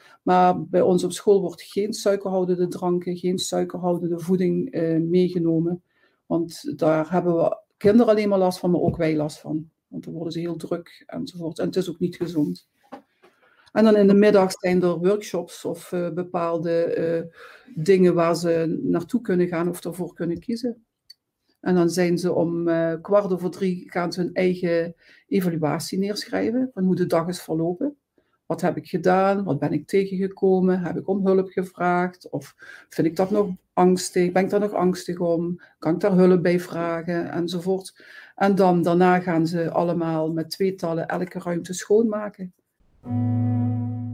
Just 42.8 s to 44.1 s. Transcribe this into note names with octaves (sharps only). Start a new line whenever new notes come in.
A2 B3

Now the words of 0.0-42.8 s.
Maar bij ons op school wordt geen suikerhoudende dranken, geen suikerhoudende voeding meegenomen. Want daar hebben we kinderen alleen maar last van, maar ook wij last van. Want dan worden ze heel druk enzovoort. En het is ook niet gezond. En dan in de middag zijn er workshops of uh, bepaalde uh, dingen waar ze naartoe kunnen gaan of ervoor kunnen kiezen. En dan zijn ze om uh, kwart over drie gaan ze hun eigen evaluatie neerschrijven van hoe de dag is verlopen. Wat heb ik gedaan? Wat ben ik tegengekomen? Heb ik om hulp gevraagd? Of vind ik dat nog angstig? Ben ik daar nog angstig om? Kan ik daar hulp bij vragen? Enzovoort. En dan daarna gaan ze allemaal met tweetallen elke ruimte schoonmaken.